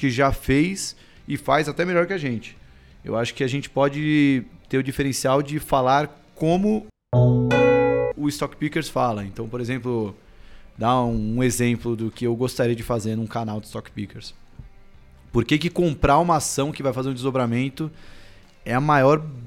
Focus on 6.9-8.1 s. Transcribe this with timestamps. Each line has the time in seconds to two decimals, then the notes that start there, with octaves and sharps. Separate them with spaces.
7.13 A1 B2 B3 A4
7.51 C#4 B4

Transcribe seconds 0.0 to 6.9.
que já fez e faz até melhor que a gente. Eu acho que a gente pode ter o diferencial de falar como